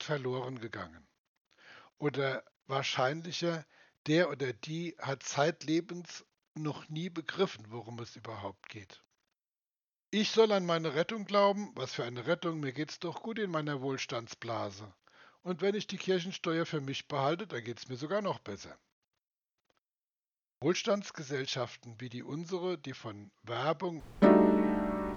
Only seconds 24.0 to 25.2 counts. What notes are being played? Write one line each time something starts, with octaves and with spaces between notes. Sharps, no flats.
G3 A3 D4 D#4 F#4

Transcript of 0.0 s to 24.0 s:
verloren gegangen. Oder wahrscheinlicher, der oder die hat zeitlebens noch nie begriffen, worum es überhaupt geht. Ich soll an meine Rettung glauben? Was für eine Rettung? Mir geht's doch gut in meiner Wohlstandsblase. Und wenn ich die Kirchensteuer für mich behalte, dann geht's mir sogar noch besser. Wohlstandsgesellschaften wie die unsere, die von Werbung